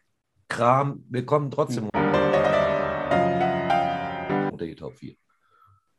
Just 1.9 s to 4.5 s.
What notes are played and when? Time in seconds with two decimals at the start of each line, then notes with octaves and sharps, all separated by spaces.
1.94 E1 D#2 D3 G3 A#4
2.14 C5 D5
2.33 C#5 D#5
2.44 D#5
2.53 D5 E5
3.11 F#2 C#3 F3 D#5 F5
3.41 E5 F#5
3.70 F5 G5
4.29 D3 G3 B3